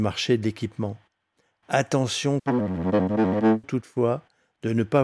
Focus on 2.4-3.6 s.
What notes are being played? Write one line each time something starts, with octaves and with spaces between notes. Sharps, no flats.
C#3
B2
G#2
F#2
E2
F#2
G#2
F#2
G#2
A2
F#2
G#2
A2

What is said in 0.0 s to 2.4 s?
marché de l'équipement. Attention